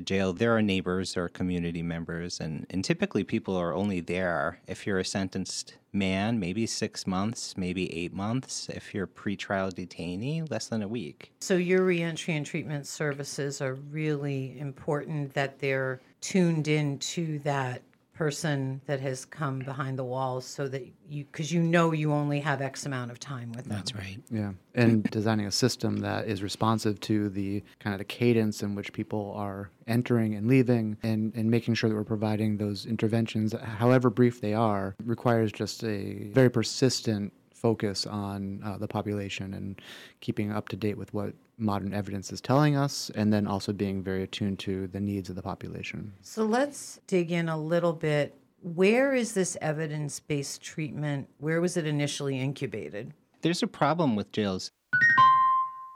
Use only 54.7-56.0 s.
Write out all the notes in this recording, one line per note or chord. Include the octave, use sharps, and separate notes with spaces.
F#6
A#6
G6
C6